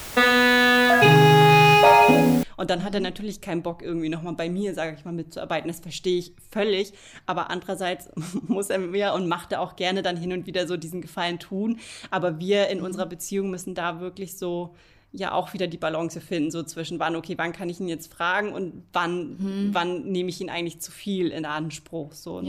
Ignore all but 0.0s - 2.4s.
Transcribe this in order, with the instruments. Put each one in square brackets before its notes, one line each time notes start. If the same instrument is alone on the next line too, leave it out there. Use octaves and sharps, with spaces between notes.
[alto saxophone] B3
[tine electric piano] F5 G#6
[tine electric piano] C3 D#3 [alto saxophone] G#4
[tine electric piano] D5 F5 A#5
E3 B3 C#4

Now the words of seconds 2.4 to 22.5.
Und dann hat er natürlich keinen Bock, irgendwie noch mal bei mir, sage ich mal, mitzuarbeiten. Das verstehe ich völlig. Aber andererseits muss er mir und macht er auch gerne dann hin und wieder so diesen Gefallen tun. Aber wir in unserer Beziehung müssen da wirklich so ja auch wieder die Balance finden, so zwischen wann, okay, wann kann ich ihn jetzt fragen und wann, wann nehme ich ihn eigentlich zu viel in Anspruch, so, ne?